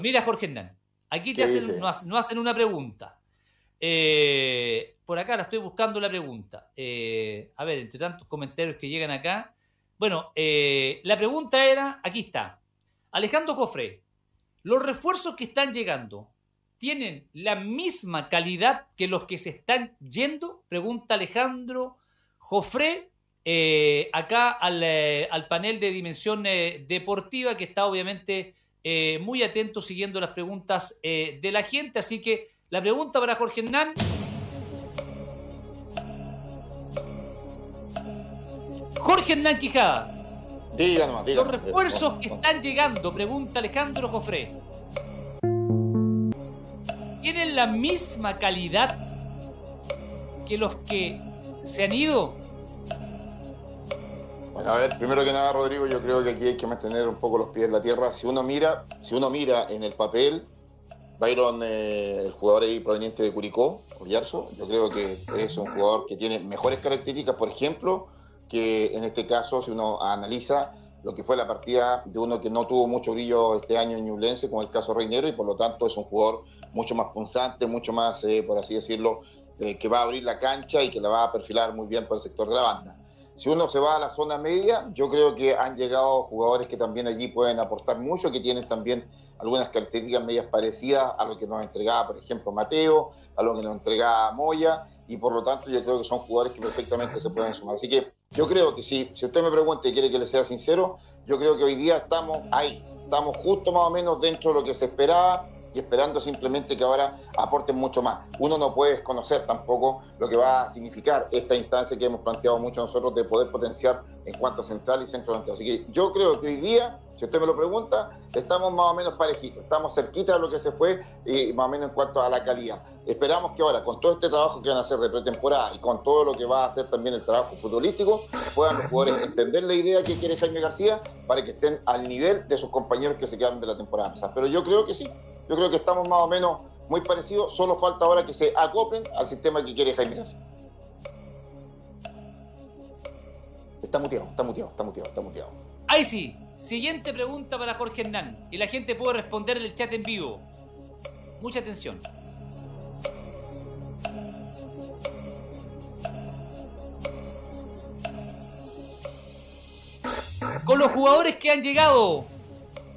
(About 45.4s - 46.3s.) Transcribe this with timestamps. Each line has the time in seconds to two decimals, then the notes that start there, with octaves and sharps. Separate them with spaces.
45.43 A2 F4
45.69 A2
45.95 A3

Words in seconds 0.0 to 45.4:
Mira, Jorge Hernán, aquí te hacen, no, hacen una pregunta. Eh, por acá la estoy buscando la pregunta. Eh, a ver, entre tantos comentarios que llegan acá. Bueno, eh, la pregunta era, aquí está. Alejandro Cofre, ¿los refuerzos que están llegando tienen la misma calidad que los que se están yendo? Pregunta Alejandro Jofre acá al, al, panel de dimensión deportiva que está obviamente eh, muy atento siguiendo las preguntas eh, de la gente. Así que la pregunta para Jorge Hernán. Jorge Hernán Quijada. Los refuerzos que están llegando, pregunta Alejandro Jofré,